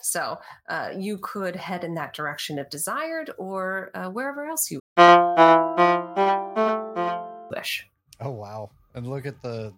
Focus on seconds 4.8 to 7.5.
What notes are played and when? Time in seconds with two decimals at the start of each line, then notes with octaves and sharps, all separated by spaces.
4.98 F3
5.37 E3
5.78 F3
6.17 G3
6.56 A3
6.96 F3